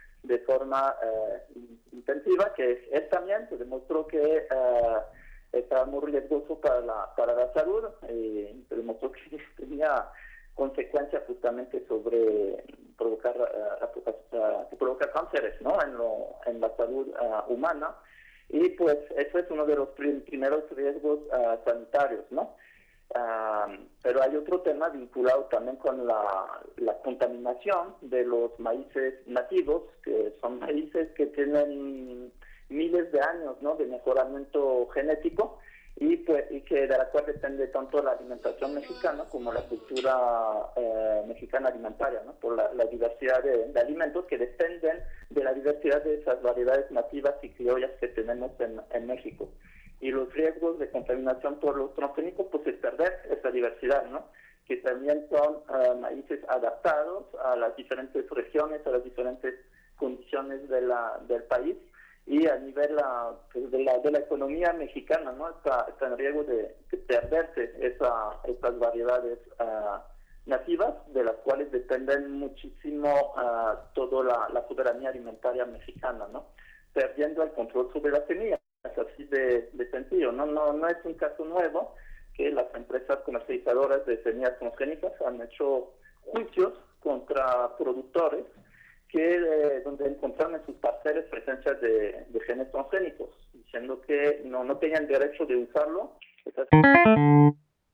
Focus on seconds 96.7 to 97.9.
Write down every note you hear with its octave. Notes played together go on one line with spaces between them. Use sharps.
D#3
C#4
F4
A3
D3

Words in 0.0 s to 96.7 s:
de forma eh, intensiva, que es, también, se demostró que eh, está muy riesgoso para la, para la salud, se demostró que tenía consecuencias justamente sobre provocar, uh, provocar cánceres, ¿no? En, lo, en la salud humana y pues eso es uno de los primeros riesgos uh, sanitarios, ¿no? pero hay otro tema vinculado también con la, la, contaminación de los maíces nativos, que son maíces que tienen miles de años ¿no? de mejoramiento genético y, pues, y que de la cual depende tanto la alimentación mexicana como la cultura eh, mexicana alimentaria, ¿no? por la, diversidad de, alimentos que dependen de la diversidad de esas variedades nativas y criollas que tenemos en, en México y los riesgos de contaminación por los transgénicos, pues es perder esa diversidad, ¿no? Que también son uh, maíces adaptados a las diferentes regiones, a las diferentes condiciones de la, del país y a nivel pues, de, la, de la economía mexicana, ¿no? Está, está en riesgo de, perderse esa, esas variedades uh, nativas de las cuales dependen muchísimo uh, toda la, la soberanía alimentaria mexicana, ¿no? Perdiendo el control sobre la semilla así de, sentido. No, no, no es un caso nuevo que las empresas comercializadoras de semillas transgénicas han hecho juicios contra productores que eh, donde encontraron en sus parcelas presencia de, genes transgénicos, diciendo que no, no tenían derecho de usarlo, esas